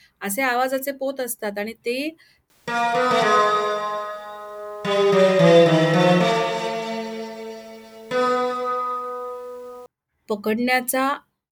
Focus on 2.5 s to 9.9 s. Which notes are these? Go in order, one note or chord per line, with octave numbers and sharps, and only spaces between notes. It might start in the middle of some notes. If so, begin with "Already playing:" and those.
A#3
B3
A3
G#3
G3
F#3
E3
D#3
F3
A3
B3